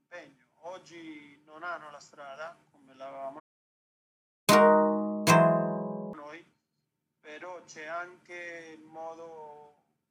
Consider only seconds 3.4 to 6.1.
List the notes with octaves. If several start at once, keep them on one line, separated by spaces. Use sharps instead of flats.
G#3 D#4 F#4 A#4
E3 F#3 G#3 C5